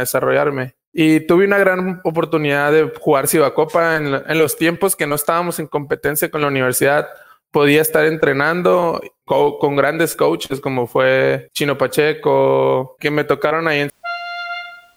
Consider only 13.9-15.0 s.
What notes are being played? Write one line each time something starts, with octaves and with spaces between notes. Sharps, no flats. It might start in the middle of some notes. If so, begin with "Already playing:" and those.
F5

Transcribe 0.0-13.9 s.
de desarrollarme. Y tuve una gran oportunidad de jugar Cibacopa en, en los tiempos que no estábamos en competencia con la universidad. Podía estar entrenando con grandes coaches como fue Chino Pacheco, que me tocaron ahí en